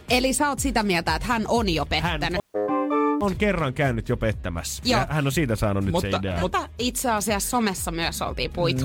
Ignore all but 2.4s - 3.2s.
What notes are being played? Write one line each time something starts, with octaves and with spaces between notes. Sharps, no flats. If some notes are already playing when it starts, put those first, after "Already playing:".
G#2
D4 G4 C5
A4 D6